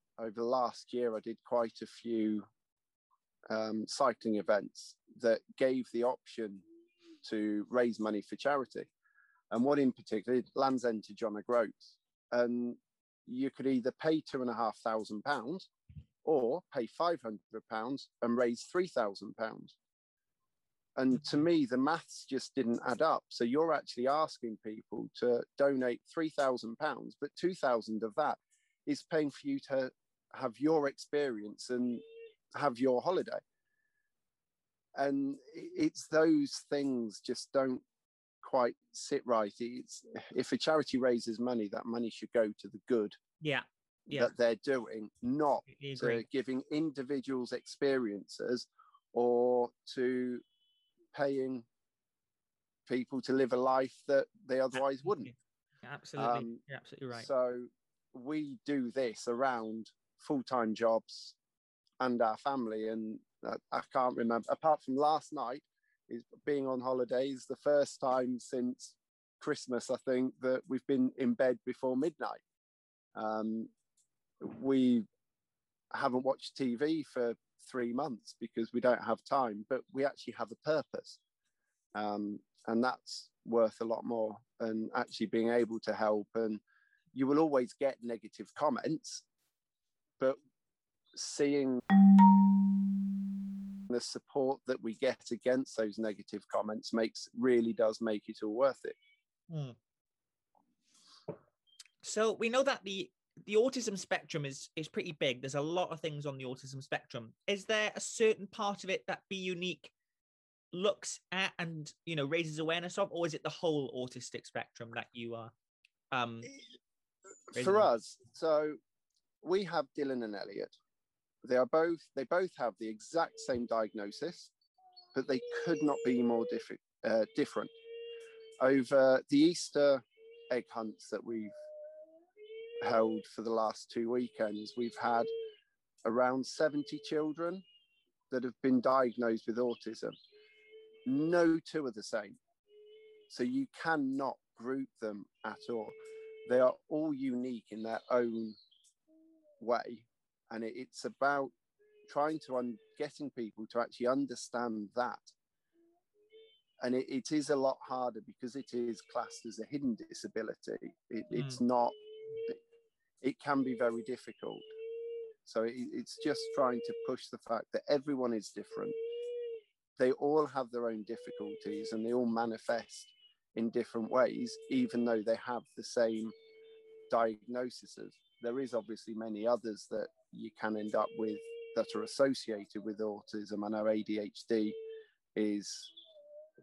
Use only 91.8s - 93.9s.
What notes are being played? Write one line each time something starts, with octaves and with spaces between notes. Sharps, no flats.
G3
A#5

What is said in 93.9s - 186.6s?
the support that we get against those negative comments makes really does make it all worth it. Mm. So we know that the the autism spectrum is is pretty big. There's a lot of things on the autism spectrum. Is there a certain part of it that BeeUnique looks at and you know raises awareness of, or is it the whole autistic spectrum that you are? Um, For us, so we have Dylan and Elliot. They are both they both have the exact same diagnosis, but they could not be more diffi- uh, different. Over the Easter egg hunts that we've held for the last two weekends, we've had around 70 children that have been diagnosed with autism. No two are the same. So you cannot group them at all. They are all unique in their own way. And it's about trying to un- getting people to actually understand that. And it, it is a lot harder because it is classed as a hidden disability. It, mm. It's not it can be very difficult. So it, it's just trying to push the fact that everyone is different. They all have their own difficulties and they all manifest in different ways, even though they have the same diagnoses. There is obviously many others that you can end up with that are associated with autism. I know ADHD is